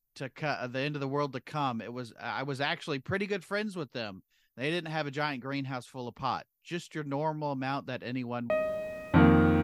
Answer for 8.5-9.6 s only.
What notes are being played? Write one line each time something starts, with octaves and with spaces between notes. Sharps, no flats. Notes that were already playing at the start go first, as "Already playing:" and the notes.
Already playing: D#5
F2 D#3 A#3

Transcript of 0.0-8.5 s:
to co- uh, the end of the world to come. It was I was actually pretty good friends with them. They didn't have a giant greenhouse full of pot, just your normal amount that anyone